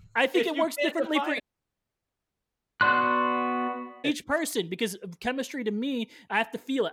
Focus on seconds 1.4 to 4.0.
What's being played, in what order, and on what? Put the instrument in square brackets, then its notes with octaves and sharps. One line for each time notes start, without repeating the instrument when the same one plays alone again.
[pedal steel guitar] B3 F#4 D5 C6 F#6